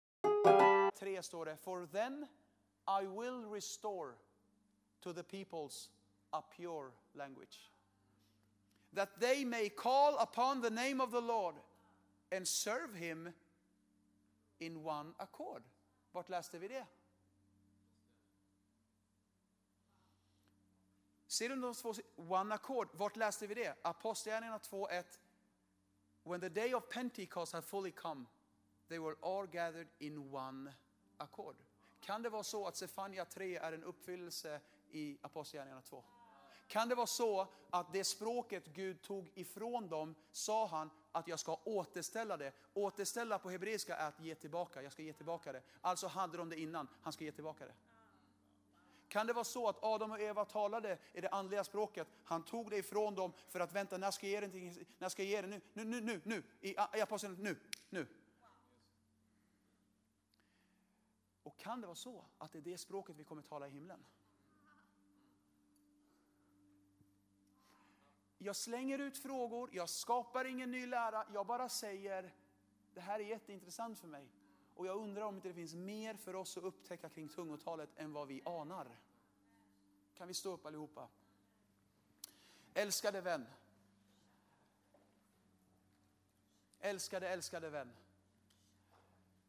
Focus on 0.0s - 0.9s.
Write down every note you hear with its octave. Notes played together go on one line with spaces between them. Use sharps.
G#4
G3 F5 G#5
A5 B5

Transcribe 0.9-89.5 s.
3 står det, For then I will restore to the peoples a pure language that they may call upon the name of the Lord and serve him in one accord. Vart läste vi det? Ser du de två, one accord, vart läste vi det? Apostlagärningarna 2.1. When the day of Pentecost had fully come, they were all gathered in one accord. Kan det vara så att Sefania 3 är en uppfyllelse i Apostlagärningarna 2? Kan det vara så att det språket Gud tog ifrån dem, sa han att jag ska återställa det. Återställa på hebreiska är att ge tillbaka, jag ska ge tillbaka det. Alltså hade de det innan, han ska ge tillbaka det. Kan det vara så att Adam och Eva talade i det andliga språket, han tog det ifrån dem för att vänta, när ska jag ge det, när ska jag ge det? Nu, nu, nu, nu, nu, i, i aposteln, nu, nu. Och kan det vara så att det är det språket vi kommer tala i himlen? Jag slänger ut frågor, jag skapar ingen ny lära, jag bara säger, det här är jätteintressant för mig. Och jag undrar om inte det finns mer för oss att upptäcka kring tungotalet än vad vi anar. Kan vi stå upp allihopa? Älskade vän. Älskade, älskade vän.